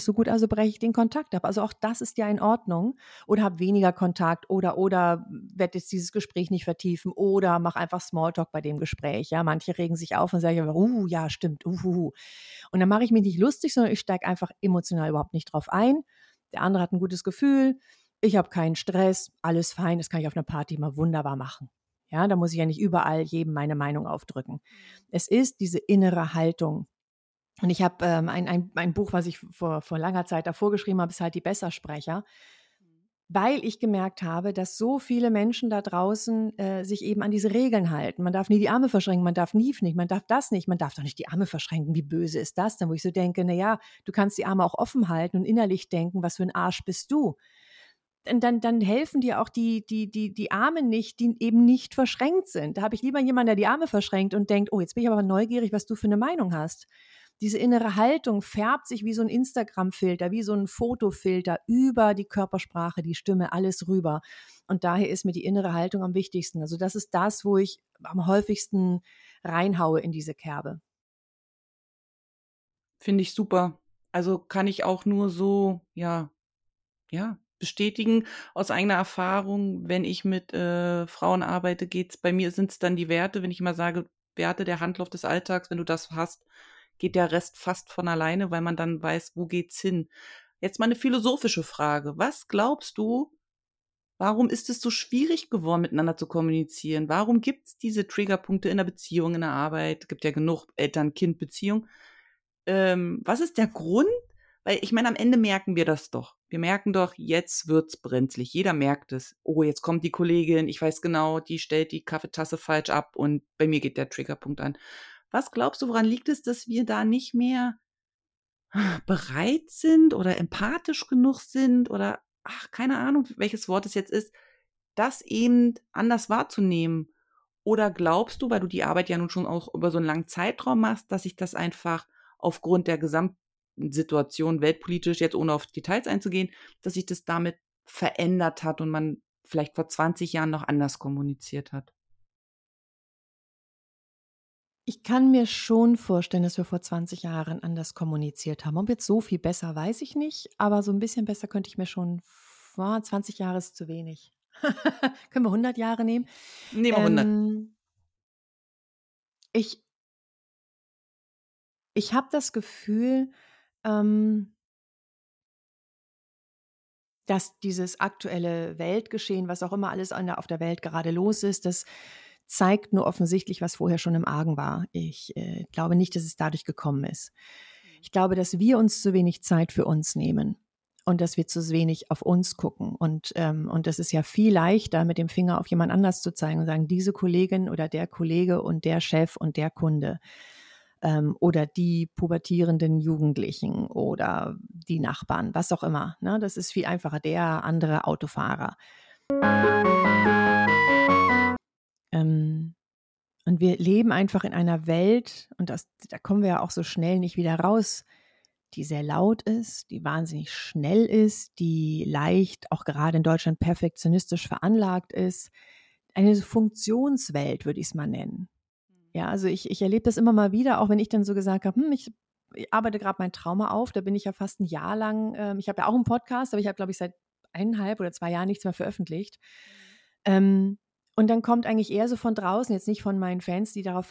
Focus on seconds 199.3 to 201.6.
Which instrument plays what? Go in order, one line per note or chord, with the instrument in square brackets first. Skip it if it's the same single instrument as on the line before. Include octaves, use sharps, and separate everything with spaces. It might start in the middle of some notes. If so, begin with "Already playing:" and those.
Already playing: [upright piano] C#4
[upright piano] G#2 [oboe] G#5
[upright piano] G#3
[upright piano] F#3 [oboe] C#6
[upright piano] G#2 [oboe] B5
[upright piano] G#3 [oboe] G#5
[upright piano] G#2
[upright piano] D#3 [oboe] B5
[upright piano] C#4
[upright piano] F#2 [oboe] C#6
[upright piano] B3 [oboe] B5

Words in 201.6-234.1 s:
Ähm, und wir leben einfach in einer Welt, und das, da kommen wir ja auch so schnell nicht wieder raus, die sehr laut ist, die wahnsinnig schnell ist, die leicht, auch gerade in Deutschland, perfektionistisch veranlagt ist. Eine Funktionswelt, würde ich es mal nennen. Ja, also ich, ich erlebe das immer mal wieder, auch wenn ich dann so gesagt habe, hm, ich, ich arbeite gerade mein Trauma auf, da bin ich ja fast ein Jahr lang, ähm, ich habe ja auch einen Podcast, aber ich habe, glaube ich, seit eineinhalb oder zwei Jahren nichts mehr veröffentlicht. Ähm, und dann kommt eigentlich eher so von draußen, jetzt nicht von meinen Fans, die darauf